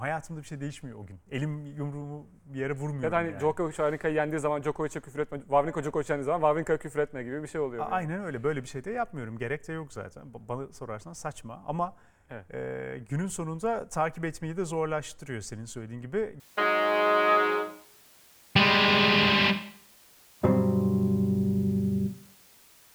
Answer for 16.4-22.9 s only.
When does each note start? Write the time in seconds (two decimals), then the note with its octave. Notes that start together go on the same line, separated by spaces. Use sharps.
16.58 G#2 F#3 G#3
18.56 G3 G#3
20.43 D2 G2 B2 F#3 G3 C4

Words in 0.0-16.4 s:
Hayatımda bir şey değişmiyor o gün. Elim yumruğumu bir yere vurmuyorum Ya da hani yani. Djokovic Wawrinka'yı yendiği zaman Djokovic'e küfür etme, Wawrinka Djokovic'e yendiği zaman Wawrinka'ya küfür etme gibi bir şey oluyor. A- Aynen öyle. Böyle bir şey de yapmıyorum. Gerek de yok zaten. Ba- Bana sorarsan saçma ama Evet. e, günün sonunda takip etmeyi de zorlaştırıyor senin söylediğin gibi.